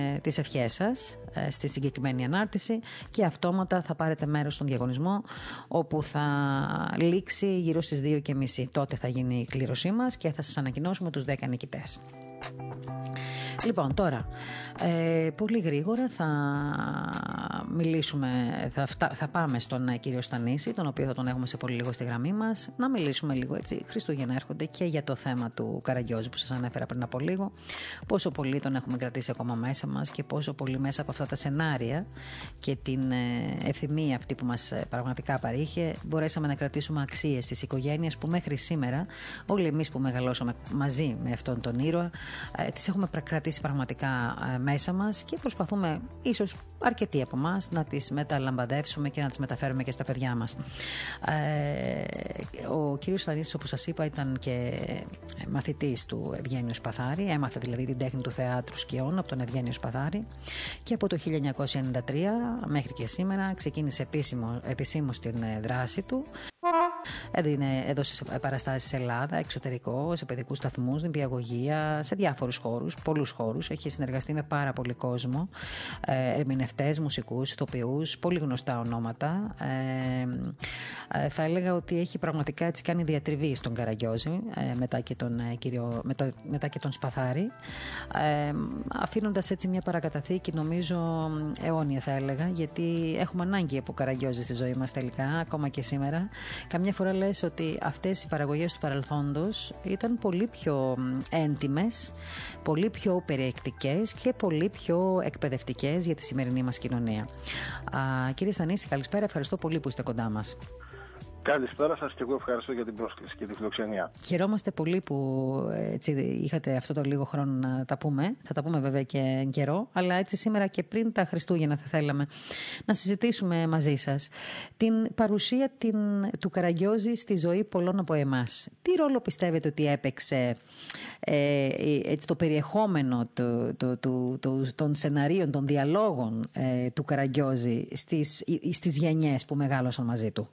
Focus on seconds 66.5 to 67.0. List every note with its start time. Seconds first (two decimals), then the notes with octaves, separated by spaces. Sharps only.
66.64 F4
66.72 E4
66.80 F4